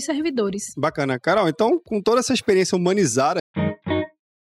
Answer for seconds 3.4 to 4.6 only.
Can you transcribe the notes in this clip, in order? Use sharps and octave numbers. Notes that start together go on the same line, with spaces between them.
F#2 D#3 G#3 D#4
F#2 F#3 D#4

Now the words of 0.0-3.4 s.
servidores. Bacana. Carol, então então, com toda essa experiência humanizada